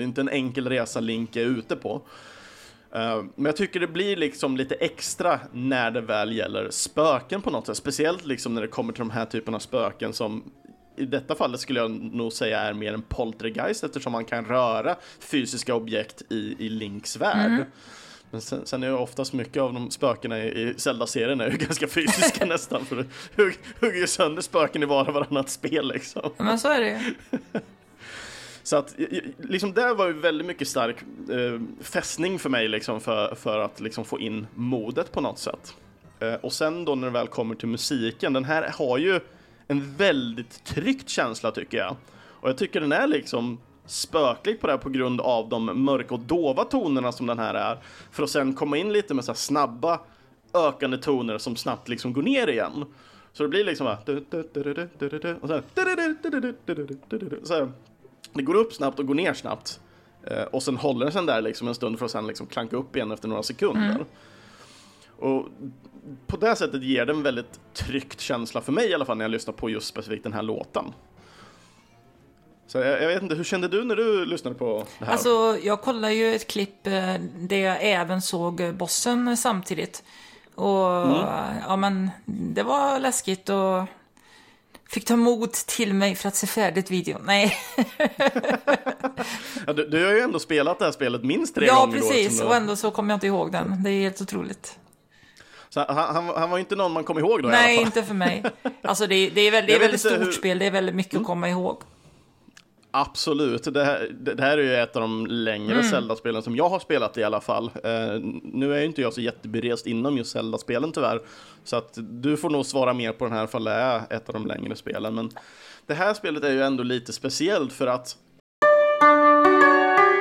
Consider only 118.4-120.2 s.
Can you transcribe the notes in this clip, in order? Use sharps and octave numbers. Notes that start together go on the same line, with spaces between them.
D5
D4
F#4
C#5
G4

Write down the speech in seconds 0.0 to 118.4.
Det är inte en enkel resa Link är ute på. Uh, men jag tycker det blir liksom lite extra när det väl gäller spöken på något sätt. Speciellt liksom när det kommer till de här typerna av spöken som i detta fallet skulle jag nog säga är mer en poltergeist eftersom man kan röra fysiska objekt i, i Links värld. Mm. Men sen, sen, är ju oftast mycket av de spökena i, i Zelda-serien är ju ganska fysiska nästan för du hugger sönder spöken i var och varannat spel liksom. Men så är det ju. Så att, liksom det var ju väldigt mycket stark eh, fästning för mig liksom för, för att liksom få in modet på något sätt. Eh, och sen då när det väl kommer till musiken, den här har ju en väldigt tryckt känsla tycker jag. Och jag tycker den är liksom spöklig på det här på grund av de mörka och dova tonerna som den här är. För att sen komma in lite med så snabba ökande toner som snabbt liksom går ner igen. Så det blir liksom bara... Och så, här, det går upp snabbt och går ner snabbt. Och sen håller den sig där liksom en stund för att sen liksom klanka upp igen efter några sekunder. Mm. Och på det sättet ger det en väldigt tryckt känsla för mig i alla fall när jag lyssnar på just specifikt den här låten. Så jag, jag, vet inte, hur kände du när du lyssnade på det här? Alltså, jag kollade ju ett klipp eh, där jag även såg bossen samtidigt. Och mm. ja, men det var läskigt och fick ta mod till mig för att se färdigt videon. Nej. ja, du, du, har ju ändå spelat det här spelet minst tre ja, gånger. Ja, precis. Då, och ändå så kommer jag inte ihåg den. Det är helt otroligt. Han, han, han var inte någon man kom ihåg då Nej, inte för mig. Alltså det, det är, väldigt, det är väldigt stort hur... spel, det är väldigt mycket mm. att komma ihåg. Absolut, det här, det här är ju ett av de längre mm. Zelda-spelen som jag har spelat i alla fall. Uh, nu är ju inte jag så jätteberest inom just Zelda-spelen tyvärr, så att du får nog svara mer på den här ifall det är ett av de längre spelen. Men det här spelet är ju ändå lite speciellt för att